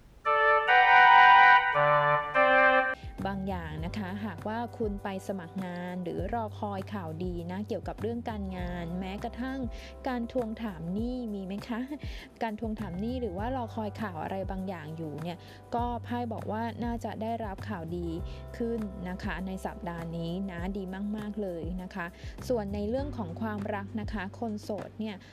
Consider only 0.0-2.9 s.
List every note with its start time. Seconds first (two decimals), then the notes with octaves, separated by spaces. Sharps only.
0.26 A4 D5
0.68 B4 F#5 G5 A#5 B5
1.74 D3 D5
2.34 C4 C5 D5 G5